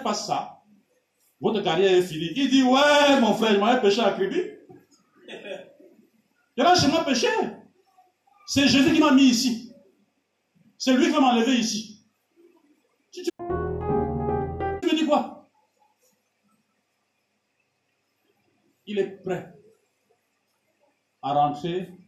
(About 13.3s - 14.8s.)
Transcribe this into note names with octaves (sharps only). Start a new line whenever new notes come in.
F4
E1 F#4
G#4
D#2 C#3 G4
G#4
E1 G4
G4